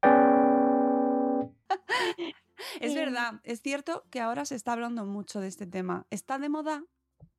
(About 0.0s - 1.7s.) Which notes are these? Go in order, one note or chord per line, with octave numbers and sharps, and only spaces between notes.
B3 C#4 G#4 B4 D5 G5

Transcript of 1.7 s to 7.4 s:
es verdad, es cierto que ahora se está hablando mucho de este tema. ¿Está de moda?